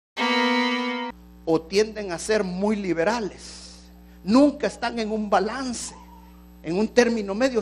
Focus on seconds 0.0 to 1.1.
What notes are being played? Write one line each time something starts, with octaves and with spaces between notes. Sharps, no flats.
A#3 B3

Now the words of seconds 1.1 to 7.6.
o tienden a ser muy liberales. Nunca están en un balance en un término medio.